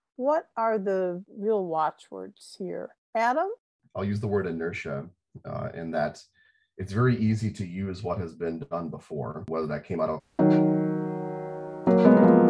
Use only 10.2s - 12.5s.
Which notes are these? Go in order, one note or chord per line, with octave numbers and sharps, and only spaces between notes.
D#3 F#3
F#3 A#3
G#3 B3
A#3
F3 G#3